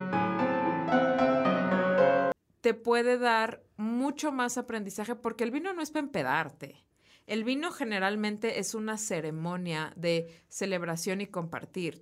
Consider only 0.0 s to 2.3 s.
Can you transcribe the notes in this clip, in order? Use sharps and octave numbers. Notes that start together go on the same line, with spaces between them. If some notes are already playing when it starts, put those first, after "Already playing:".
Already playing: F#3
A2 G#5
C4 A5
E3
E5
C4 F#5
C4 E5
F#3 D#5
F#3 C#5
C#3 C5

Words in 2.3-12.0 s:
te puede dar mucho más aprendizaje porque el vino no es para empedarte. El vino generalmente es una ceremonia de celebración y compartir.